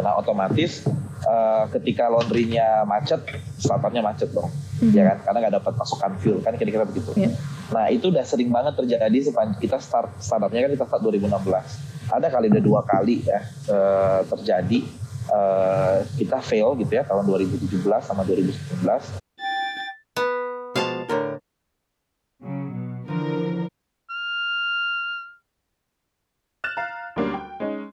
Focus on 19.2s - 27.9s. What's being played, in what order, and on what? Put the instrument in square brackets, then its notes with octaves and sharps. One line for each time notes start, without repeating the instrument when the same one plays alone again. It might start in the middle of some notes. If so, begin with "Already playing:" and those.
[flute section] G5 [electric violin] A6
[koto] B3
[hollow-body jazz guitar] B2 F3 G#3 [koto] F5 A5
[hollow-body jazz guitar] A2 D3 A#4
[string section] C#3 F#3
B2
[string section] D3 A#4 [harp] E3 F3
[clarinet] F6
[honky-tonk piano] F6 F#6 A6 E7
F5 A#5
D2 F#3 G3 A#3 C#4 D4
G5
G#3 C#4 D#4